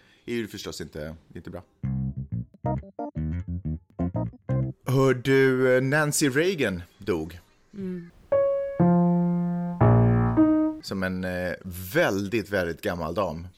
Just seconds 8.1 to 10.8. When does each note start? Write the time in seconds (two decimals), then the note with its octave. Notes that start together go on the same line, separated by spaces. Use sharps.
8.32 C#5
8.79 F3
9.81 A#1
10.37 D#4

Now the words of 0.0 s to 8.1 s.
är ju förstås inte, inte bra. Hör du, Nancy Reagan dog. Mm.